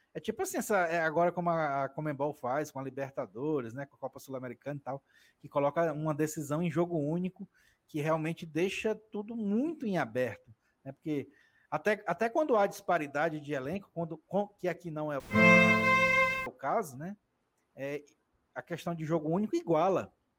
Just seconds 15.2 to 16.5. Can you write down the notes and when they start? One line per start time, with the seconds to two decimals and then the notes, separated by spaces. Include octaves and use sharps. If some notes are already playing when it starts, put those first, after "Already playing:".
15.33 A2 F3 C5
15.82 C5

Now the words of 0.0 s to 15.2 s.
é tipo assim, essa, é agora como a, Comembol faz com a Libertadores, né, com a Copa Sul-Americana e tal, que coloca uma decisão em jogo único que realmente deixa tudo muito em aberto, né? Porque até, até quando há disparidade de elenco, quando, que aqui não é